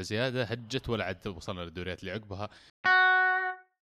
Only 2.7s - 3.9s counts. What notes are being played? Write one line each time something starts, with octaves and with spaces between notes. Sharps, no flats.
F#4